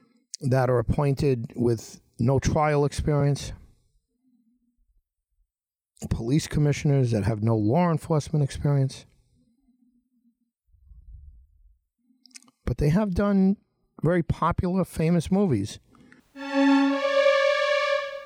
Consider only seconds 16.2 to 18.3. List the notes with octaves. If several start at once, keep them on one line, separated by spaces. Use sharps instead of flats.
C#4 A5
C#5 D5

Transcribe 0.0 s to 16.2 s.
that are appointed with no trial experience, police commissioners that have no law enforcement experience. But they have done very popular, famous movies